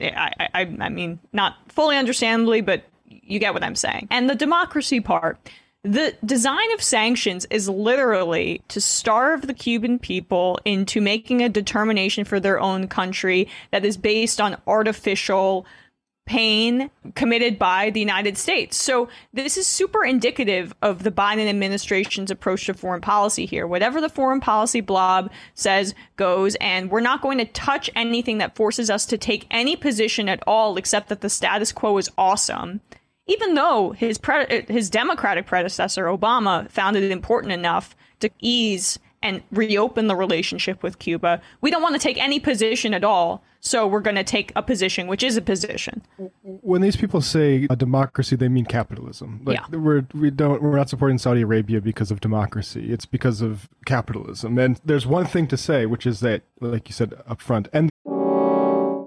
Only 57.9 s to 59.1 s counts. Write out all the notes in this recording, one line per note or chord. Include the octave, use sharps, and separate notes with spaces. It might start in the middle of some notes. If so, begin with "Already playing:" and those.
D#3 F#3 G3 A3 C#4 G4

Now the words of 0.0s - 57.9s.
I, I, I mean, not fully understandably, but you get what I'm saying. And the democracy part the design of sanctions is literally to starve the Cuban people into making a determination for their own country that is based on artificial pain committed by the United States. So this is super indicative of the Biden administration's approach to foreign policy here. Whatever the foreign policy blob says goes, and we're not going to touch anything that forces us to take any position at all except that the status quo is awesome even though his pre- his Democratic predecessor Obama found it important enough to ease and reopen the relationship with Cuba, we don't want to take any position at all. So we're going to take a position, which is a position. When these people say a democracy, they mean capitalism. Like yeah. we're we don't we're not supporting Saudi Arabia because of democracy. It's because of capitalism. And there's one thing to say, which is that, like you said up front, end